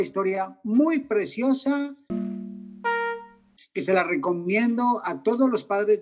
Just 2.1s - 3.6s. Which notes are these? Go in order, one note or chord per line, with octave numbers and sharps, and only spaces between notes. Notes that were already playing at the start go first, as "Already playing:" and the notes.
Already playing: G3 A#3 F4
A#4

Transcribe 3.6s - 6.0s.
que se la recomiendo a todos los padres